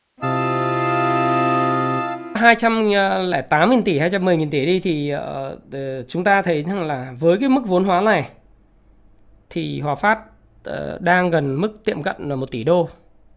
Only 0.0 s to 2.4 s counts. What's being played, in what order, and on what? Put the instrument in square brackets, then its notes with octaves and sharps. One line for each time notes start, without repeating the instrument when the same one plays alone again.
[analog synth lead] C3 [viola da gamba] C4 E4 F4 [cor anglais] D#5 [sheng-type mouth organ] F5 A5 E6